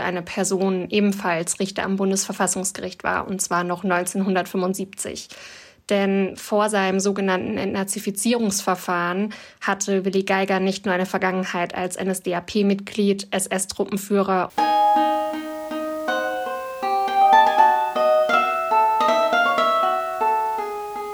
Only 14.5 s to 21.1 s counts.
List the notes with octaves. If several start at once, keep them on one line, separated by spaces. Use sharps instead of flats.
D#4 G#5
D#4
D#4
D#4
C5 F#5
C5
G4
G5
D#5
A5
G#5
F#4 A5
F#4 D#5
F5
F#4 E5
A4
D#5
D#4 E5
F5
C#5
E5
F#4
A4
G#4
G#4